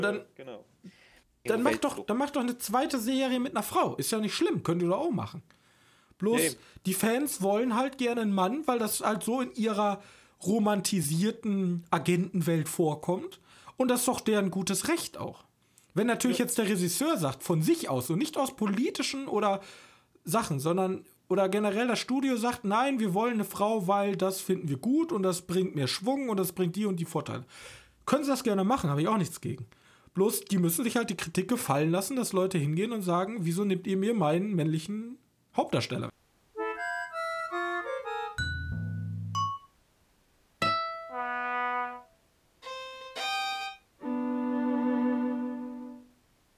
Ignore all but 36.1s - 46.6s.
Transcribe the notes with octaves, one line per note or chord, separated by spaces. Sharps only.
E4 A4
F5 B5 G6 G#6
E5 E6 F6
F4 C#6 D#6
A#4 C5 C#5 D6
A4 A#4 G#5 D#6
E2 A#2 C#3 F#6
G#2 E3 A#3
C#6
E5
B3
C5
G5 D#6
B3 D4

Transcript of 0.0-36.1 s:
Dann, genau. Dann mach, doch, dann mach doch eine zweite Serie mit einer Frau. Ist ja nicht schlimm, könnt ihr doch auch machen. Bloß nee. die Fans wollen halt gerne einen Mann, weil das halt so in ihrer romantisierten Agentenwelt vorkommt. Und das ist doch deren gutes Recht auch. Wenn natürlich ja. jetzt der Regisseur sagt, von sich aus und nicht aus politischen oder Sachen, sondern oder generell das Studio sagt, nein, wir wollen eine Frau, weil das finden wir gut und das bringt mehr Schwung und das bringt die und die Vorteile. Können sie das gerne machen, habe ich auch nichts gegen. Bloß, die müssen sich halt die Kritik gefallen lassen, dass Leute hingehen und sagen, wieso nehmt ihr mir meinen männlichen Hauptdarsteller